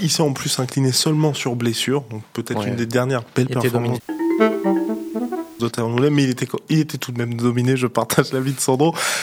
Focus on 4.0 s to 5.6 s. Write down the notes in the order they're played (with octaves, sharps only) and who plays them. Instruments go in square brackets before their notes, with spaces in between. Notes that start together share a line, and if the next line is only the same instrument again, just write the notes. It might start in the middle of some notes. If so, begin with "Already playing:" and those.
[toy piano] D#4
E4
F#4
[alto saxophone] A3 [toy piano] G4
[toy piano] G4
[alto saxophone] G3 [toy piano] E4
[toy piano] D#4
[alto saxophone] A3
A3
B3
F#4
E4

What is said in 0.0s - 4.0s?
Il s'est en plus incliné seulement sur blessure, donc peut-être une des dernières belles performances